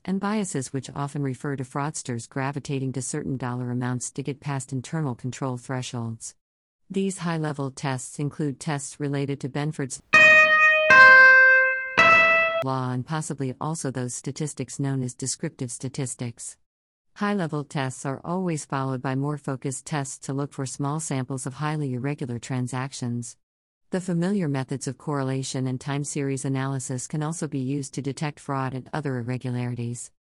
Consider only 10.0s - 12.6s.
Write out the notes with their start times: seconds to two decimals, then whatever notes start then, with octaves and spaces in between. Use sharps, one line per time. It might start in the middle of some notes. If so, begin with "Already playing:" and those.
10.14 D#5
10.90 C5
11.99 E5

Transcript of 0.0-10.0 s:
and biases, which often refer to fraudsters gravitating to certain dollar amounts to get past internal control thresholds. These high level tests include tests related to Benford's